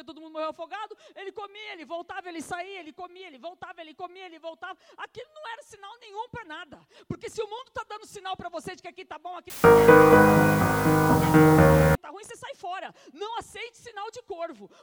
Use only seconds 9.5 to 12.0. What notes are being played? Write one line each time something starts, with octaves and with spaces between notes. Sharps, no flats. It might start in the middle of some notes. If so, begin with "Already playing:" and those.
G#1 A#4
D#3 B4
G#2 B4
G#1
G#1
D#3
F1
D#3
D#2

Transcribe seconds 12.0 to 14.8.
está ruim, você sai fora. Não aceite sinal de corvo.